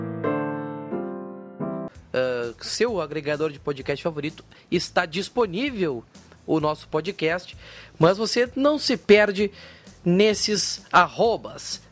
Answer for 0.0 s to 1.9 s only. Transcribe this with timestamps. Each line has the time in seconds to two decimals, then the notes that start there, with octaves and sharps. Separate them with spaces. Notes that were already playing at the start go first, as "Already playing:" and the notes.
Already playing: A2 E3 A#3
0.24 D3 A3 D4 A4 C5
0.91 G3 C4 F4
1.59 E3 G3 C4 E4